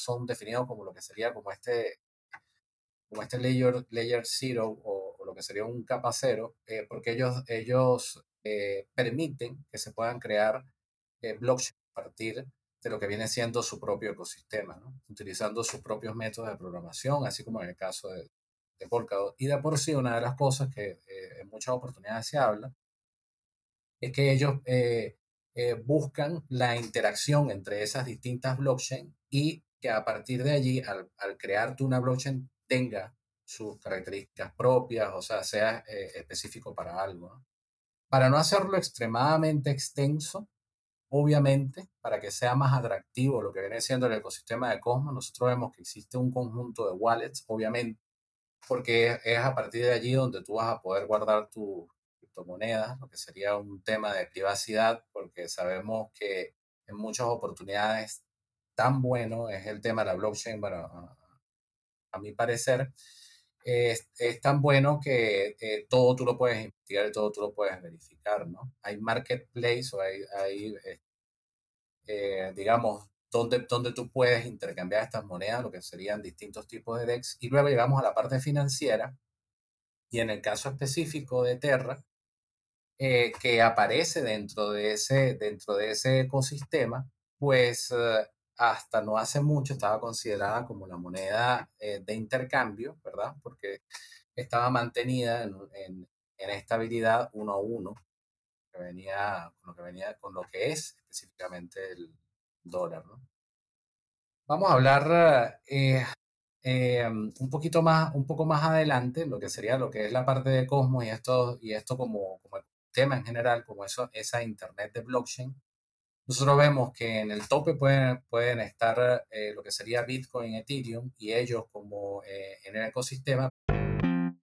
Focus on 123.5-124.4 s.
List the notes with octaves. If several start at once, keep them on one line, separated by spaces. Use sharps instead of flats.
G1 A2
F3 C4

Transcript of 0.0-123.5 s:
son definidos como lo que sería como este, como este layer, layer zero o lo que sería un capa cero, eh, porque ellos, ellos eh, permiten que se puedan crear blockchains a partir de lo que viene siendo su propio ecosistema, utilizando sus propios métodos de programación, así como en el caso de, de Polkadot. Y de por sí, una de las cosas que en muchas oportunidades se habla es que ellos buscan la interacción entre esas distintas blockchains y que a partir de allí, al, al crear tú una blockchain, tenga sus características propias, o sea, sea eh, específico para algo. Para no hacerlo extremadamente extenso, obviamente, para que sea más atractivo lo que viene siendo el ecosistema de Cosmos, nosotros vemos que existe un conjunto de wallets, obviamente, porque es a partir de allí donde tú vas a poder guardar tus criptomonedas, lo que sería un tema de privacidad, porque sabemos que en muchas oportunidades tan bueno es el tema de la blockchain, bueno, a mi parecer, es, tan bueno que eh, todo tú lo puedes investigar y todo tú lo puedes verificar, ¿no? Hay marketplace o hay, hay eh, eh, digamos, donde, donde tú puedes intercambiar estas monedas, lo que serían distintos tipos de DEX. Y luego llegamos a la parte financiera. Y en el caso específico de Terra, que aparece dentro de ese, dentro de ese ecosistema, pues hasta no hace mucho estaba considerada como la moneda eh, de intercambio, ¿verdad? Porque estaba mantenida en, en, en estabilidad uno a uno, que venía, con lo que venía, con lo que es específicamente el dólar, ¿no? Vamos a hablar eh, eh, un poquito más, un poco más adelante, lo que sería lo que es la parte de Cosmos y esto, y esto como, como tema en general, como eso, esa Internet de blockchain, nosotros vemos que en el tope pueden, pueden estar eh, lo que sería Bitcoin, Ethereum, y ellos como eh, en el ecosistema